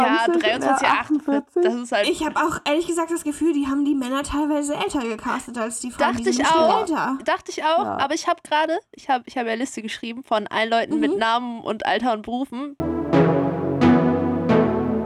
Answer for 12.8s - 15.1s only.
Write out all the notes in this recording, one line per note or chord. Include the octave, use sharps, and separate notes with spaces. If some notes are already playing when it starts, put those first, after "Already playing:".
Already playing: E2 D3 E4
F#2 C#3 E3
F#2 E3 B3
E2 B2 A3